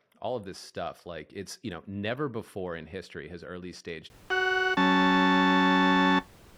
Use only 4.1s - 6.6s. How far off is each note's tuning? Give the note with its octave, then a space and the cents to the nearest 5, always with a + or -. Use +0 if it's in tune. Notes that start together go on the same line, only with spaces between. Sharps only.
F#4 +25 F#5 +0
F#3 +20 C#4 +0 A5 +0